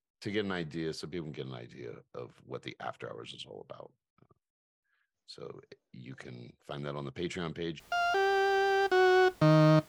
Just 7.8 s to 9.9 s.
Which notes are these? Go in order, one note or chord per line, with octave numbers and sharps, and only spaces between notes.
F5
G4
F#4
D#3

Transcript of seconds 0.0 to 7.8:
to get an idea, so people can get an idea of what the after hours is all about. So you can find that on the Patreon page.